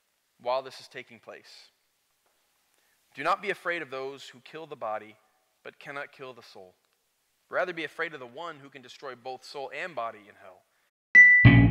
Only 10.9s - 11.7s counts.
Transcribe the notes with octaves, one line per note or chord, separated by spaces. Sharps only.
B6
A#1 A#2 C#4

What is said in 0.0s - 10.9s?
while this is taking place. Do not be afraid of those who kill the body, but cannot kill the soul. Rather be afraid of the one who can destroy both soul and body in hell.